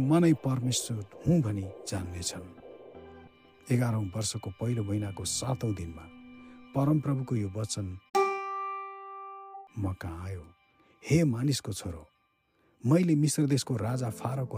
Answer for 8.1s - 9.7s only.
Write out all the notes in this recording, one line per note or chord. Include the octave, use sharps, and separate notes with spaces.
G4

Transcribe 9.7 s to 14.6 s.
म कहाँ आयो? हे मानिसको छोरो मैले मिश्र देशको राजा फारोको